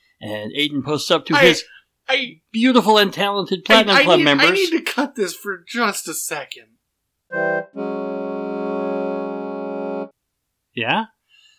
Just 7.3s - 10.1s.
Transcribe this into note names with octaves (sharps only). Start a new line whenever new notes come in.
E3 G3 C5
F#3 G#3 C#4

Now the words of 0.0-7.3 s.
and Aiden posts up to I- his I beautiful and talented Platinum I, I Club need, members. I need to cut this for just a second.